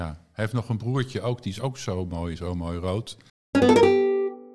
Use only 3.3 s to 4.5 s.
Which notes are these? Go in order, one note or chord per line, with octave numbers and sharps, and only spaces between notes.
C#4
B3
A4
A#4
G4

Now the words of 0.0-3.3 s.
Ja. Hij heeft nog een broertje ook, die is ook zo mooi, zo mooi rood.